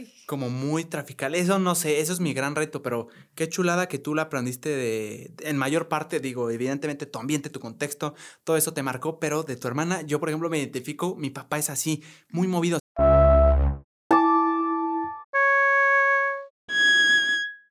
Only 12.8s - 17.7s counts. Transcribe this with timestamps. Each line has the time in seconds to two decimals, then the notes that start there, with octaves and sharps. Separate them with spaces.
12.99 C#2 E5
14.11 E4 A5 D6
15.35 C#5
16.73 G#6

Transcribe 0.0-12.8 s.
como muy trafical. Eso no sé, eso es mi gran reto, pero qué chulada que tú la aprendiste de, en mayor parte, digo, evidentemente tu ambiente, tu contexto, todo eso te marcó, pero de tu hermana, yo por ejemplo me identifico, mi papá es así, muy movido, o